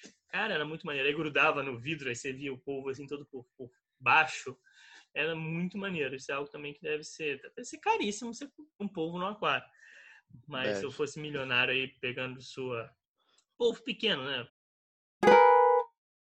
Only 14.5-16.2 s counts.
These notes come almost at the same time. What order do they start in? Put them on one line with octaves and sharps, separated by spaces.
G#4 B4 A#4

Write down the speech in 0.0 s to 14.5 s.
Cara, era muito maneiro. Aí grudava no vidro, aí você via o polvo assim todo por, por baixo era muito maneiro. Isso é algo também que deve ser, deve ser caríssimo ser um polvo no aquário. Mas é. se eu fosse milionário aí pegando sua. Polvo pequeno, né?